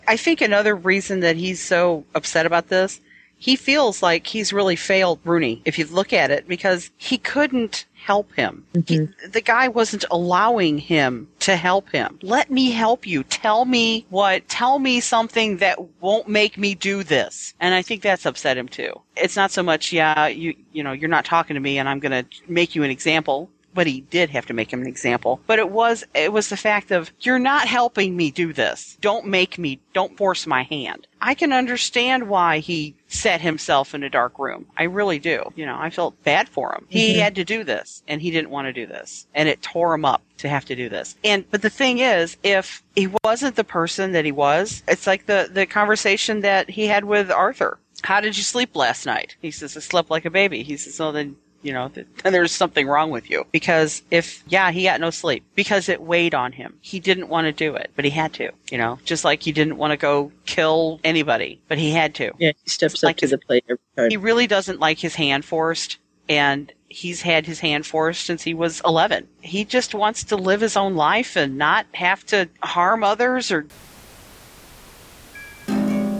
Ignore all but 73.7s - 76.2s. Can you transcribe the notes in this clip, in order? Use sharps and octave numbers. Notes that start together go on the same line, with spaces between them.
G#6 D7
C3 F3 G3 G#3 C4 D#4
G#3 C#5 D5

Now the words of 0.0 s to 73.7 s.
I think another reason that he's so upset about this, he feels like he's really failed Rooney, if you look at it, because he couldn't help him. He, mm-hmm. the guy wasn't allowing him to help him. Let me help you. Tell me what, tell me something that won't make me do this. And I think that's upset him too. It's not so much, yeah, you, you know, you're not talking to me and I'm going to make you an example but he did have to make him an example. But it was it was the fact of you're not helping me do this. Don't make me don't force my hand. I can understand why he set himself in a dark room. I really do. You know, I felt bad for him. He mm-hmm. had to do this and he didn't want to do this. And it tore him up to have to do this. And but the thing is, if he wasn't the person that he was, it's like the the conversation that he had with Arthur. How did you sleep last night? He says, I slept like a baby. He says, oh, then you know, th- then there's something wrong with you. Because if, yeah, he got no sleep because it weighed on him. He didn't want to do it, but he had to, you know, just like he didn't want to go kill anybody, but he had to. Yeah, he steps Like up to his- the plate every time. He really doesn't like his hand forced and he's had his hand forced since he was 11. He just wants to live his own life and not have to harm others or